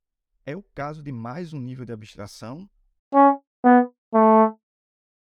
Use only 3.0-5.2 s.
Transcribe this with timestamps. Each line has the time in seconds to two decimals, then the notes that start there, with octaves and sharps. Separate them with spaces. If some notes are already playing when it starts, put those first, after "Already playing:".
3.14 C#4
3.64 B3
4.14 A3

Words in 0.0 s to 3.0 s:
É o caso de mais um nível de abstração.